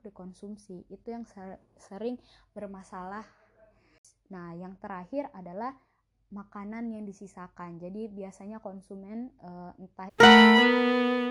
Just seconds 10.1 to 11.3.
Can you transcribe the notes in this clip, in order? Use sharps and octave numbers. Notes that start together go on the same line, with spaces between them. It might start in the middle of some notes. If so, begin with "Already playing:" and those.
A3 A#4 F#5 B5
B3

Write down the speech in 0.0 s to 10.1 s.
dikonsumsi. Itu yang sering bermasalah. Nah, yang terakhir adalah makanan yang disisakan. Jadi biasanya konsumen uh, entah